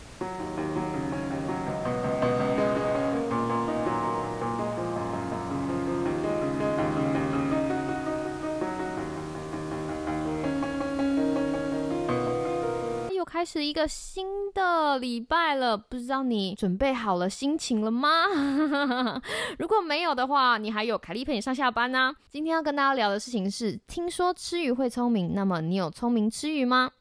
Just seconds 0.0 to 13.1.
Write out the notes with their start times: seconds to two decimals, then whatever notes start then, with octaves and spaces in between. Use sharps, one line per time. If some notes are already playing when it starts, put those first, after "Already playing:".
0.21 F#3
0.39 D#2
0.57 D#2
0.76 F#3
0.94 C#3
1.12 C#4
1.30 D#2
1.48 F#3
1.67 C#2
1.85 B2
2.04 C#2
2.22 B2
2.40 C#2
2.58 G#3
2.76 G#3
2.95 C#4
3.13 A#3
3.31 A#2
3.49 A#2
3.68 D#4
3.86 F#3
4.04 A#3
4.23 A#2
4.41 A#2
4.59 G#3
4.77 F3
4.96 F#2
5.13 F#2
5.32 F#2
5.51 C#3
5.69 F3
5.87 F3
6.05 D#2
6.24 G#3
6.42 C#3
6.60 G#3
6.78 D#2
6.97 C#3
7.15 D#2
7.33 C#3
7.51 D#4
7.70 F#4
7.88 F#4
8.06 D#4
8.25 F#4
8.43 D#4
8.61 F#3
8.79 F#4
8.97 D#2
9.16 D#2
9.35 D#2
9.53 D#2
9.71 D#2
9.89 D#2
10.07 D#2
10.25 D#3
10.44 C#4
10.62 C#4
10.80 C#4
10.99 C#4
11.17 D#3
11.36 C#4
11.54 C#4
11.72 D#3
11.91 F4
12.09 B2
12.27 B2
12.45 F4
12.63 A#4
12.81 A#3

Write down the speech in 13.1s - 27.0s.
又开始一个新的礼拜了，不知道你准备好了心情了吗？如果没有的话，你还有凯莉陪你上下班呢。今天要跟大家聊的事情是，听说吃鱼会聪明，那么你有聪明吃鱼吗？